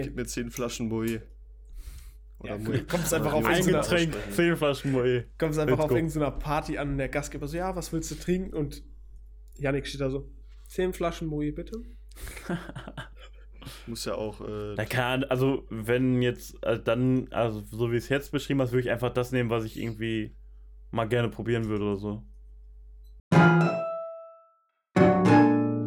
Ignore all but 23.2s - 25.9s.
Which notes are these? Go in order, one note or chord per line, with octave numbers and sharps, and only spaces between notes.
E3 F3 G#4 F5 B5
E5
C2 G2 F#3 F#4
A#2 G#3 D4 A4 G#5